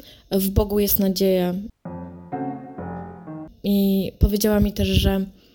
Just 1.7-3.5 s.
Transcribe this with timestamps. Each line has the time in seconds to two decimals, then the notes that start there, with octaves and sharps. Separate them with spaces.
1.85 F2
2.32 C#3 A3 C4 F#4
2.78 F1
3.27 D#3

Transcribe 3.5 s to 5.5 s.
I powiedziała mi też, że